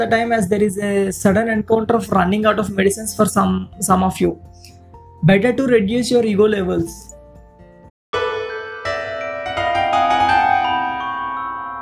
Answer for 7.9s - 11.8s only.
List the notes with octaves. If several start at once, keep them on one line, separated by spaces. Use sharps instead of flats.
A4 B4 D6
G6
D5 E5 A#6
D7
F#5
D#5 F5 B5
F5 G5
F#5 G#5 D#6
F#5 G#5
G#5
G5 A5 G6
B5
C#6
E6